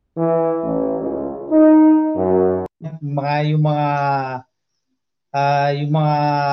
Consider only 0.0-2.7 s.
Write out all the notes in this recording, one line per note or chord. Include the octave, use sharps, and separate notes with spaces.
E3
A1
C#2
D#4
F#2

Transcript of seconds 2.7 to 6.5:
mga yung mga uh, yung mga